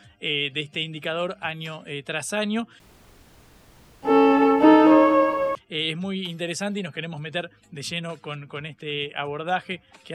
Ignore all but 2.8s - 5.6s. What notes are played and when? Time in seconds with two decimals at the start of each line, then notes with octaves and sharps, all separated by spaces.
4.06 C#4 A4
4.60 D#4 A4
4.90 C#5